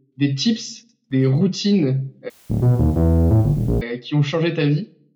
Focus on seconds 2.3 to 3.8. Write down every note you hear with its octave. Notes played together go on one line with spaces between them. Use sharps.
D1
B2
D#2
E2
A2
G1
D#1
A#1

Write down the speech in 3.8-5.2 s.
qui ont changé ta vie